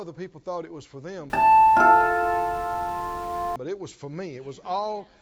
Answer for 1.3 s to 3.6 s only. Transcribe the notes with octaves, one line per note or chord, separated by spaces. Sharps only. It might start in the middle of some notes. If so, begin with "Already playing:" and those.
A5
F4 A4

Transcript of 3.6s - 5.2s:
but it was for me. It was all